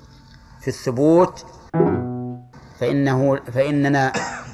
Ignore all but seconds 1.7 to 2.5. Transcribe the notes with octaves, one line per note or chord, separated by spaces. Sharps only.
E3
F#3
G2
B2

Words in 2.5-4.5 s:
فإنه فإننا